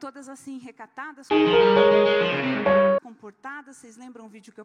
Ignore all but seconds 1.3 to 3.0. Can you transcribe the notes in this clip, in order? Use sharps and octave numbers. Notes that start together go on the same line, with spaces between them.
D#3 G#4
F3
A#4
G3
G#3 C#5
G#3
G#3
F3
C#3
C3
G#2
G2 C#5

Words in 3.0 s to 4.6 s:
comportadas. Vocês lembram o vídeo que eu